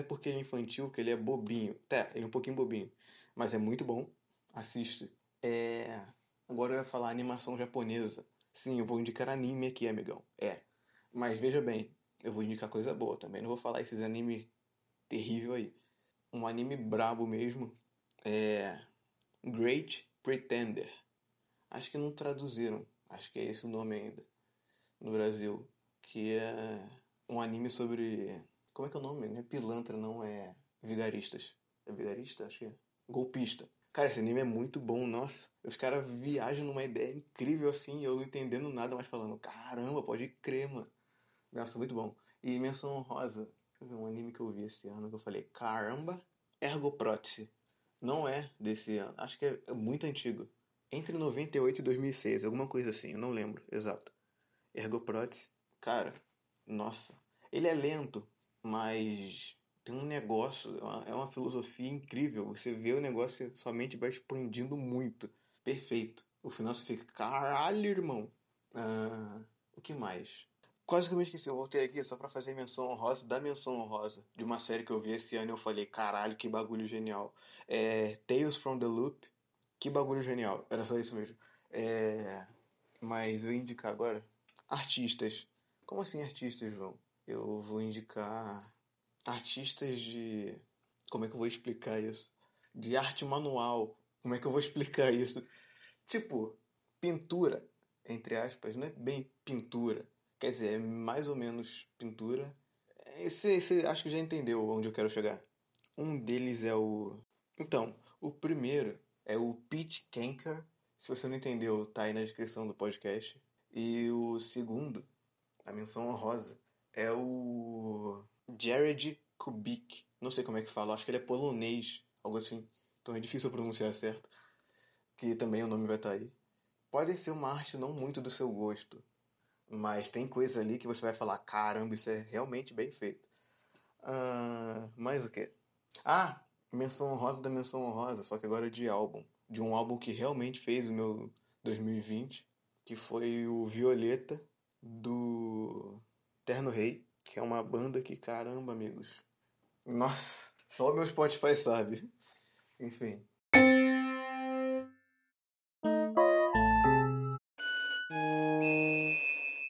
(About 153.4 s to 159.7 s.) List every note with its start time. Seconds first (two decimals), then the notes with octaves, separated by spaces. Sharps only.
153.54 C4 A6 C#7
155.84 A3 D#4
156.17 F4 C#5 D#5 B5
156.55 A1 A3 A5
156.84 C3 G#4 E6
157.60 F#6
158.12 D#3 G#5
158.62 D#7 E7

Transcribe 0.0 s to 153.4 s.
porque ele é infantil que ele é bobinho. Tá, ele é um pouquinho bobinho, mas é muito bom. Assiste. É... Agora eu ia falar animação japonesa. Sim, eu vou indicar anime aqui, amigão. É. Mas veja bem, eu vou indicar coisa boa também. Não vou falar esses anime terrível aí. Um anime brabo mesmo é Great Pretender. Acho que não traduziram acho que é esse o nome ainda, no Brasil, que é um anime sobre. Como é que é o nome? Não é pilantra, não, é vigaristas. É vigarista? Acho que é. Golpista. Cara, esse anime é muito bom, nossa. Os caras viajam numa ideia incrível assim, eu não entendendo nada, mas falando, caramba, pode crer, mano. Nossa, muito bom. E menção rosa, um anime que eu vi esse ano que eu falei, caramba, Ergoprótese. Não é desse ano, acho que é muito antigo entre 98 e 2006, alguma coisa assim, eu não lembro, exato. Ergoprótese, cara, nossa, ele é lento, mas tem um negócio, é uma, é uma filosofia incrível. Você vê o negócio e sua mente vai expandindo muito. Perfeito. O final você fica, caralho, irmão. Ah, o que mais? Quase que eu me esqueci, eu voltei aqui só pra fazer menção honrosa da menção honrosa de uma série que eu vi esse ano e eu falei, caralho, que bagulho genial. É Tales from the Loop, que bagulho genial. Era só isso mesmo. É... Mas eu indicar agora artistas. Como assim artistas, João? Eu vou indicar artistas de. Como é que eu vou explicar isso? De arte manual. Como é que eu vou explicar isso? Tipo, pintura, entre aspas, não é bem pintura. Quer dizer, é mais ou menos pintura. Você acho que já entendeu onde eu quero chegar. Um deles é o. Então, o primeiro é o Pete Kenker. Se você não entendeu, tá aí na descrição do podcast. E o segundo, a menção honrosa, é o Jared Kubik. Não sei como é que fala, acho que ele é polonês, algo assim. Então é difícil pronunciar certo. Que também o nome vai estar tá aí. Pode ser uma arte não muito do seu gosto, mas tem coisa ali que você vai falar: caramba, isso é realmente bem feito. Uh, mais o que? Ah, menção honrosa da menção honrosa, só que agora de álbum. De um álbum que realmente fez o meu 2020, que foi o Violeta do Terno Rei, que é uma banda que, caramba, amigos. Nossa, só o meu Spotify sabe. Enfim.